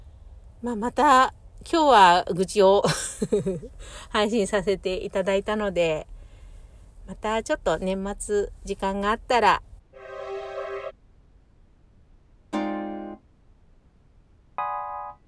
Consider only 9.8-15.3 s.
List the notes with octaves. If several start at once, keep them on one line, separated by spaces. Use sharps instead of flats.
G4 C5 C#5 D#5 E5
G#3 C4 D#4 F4 D5
D5 F#5 G#5 B5 C6 D#6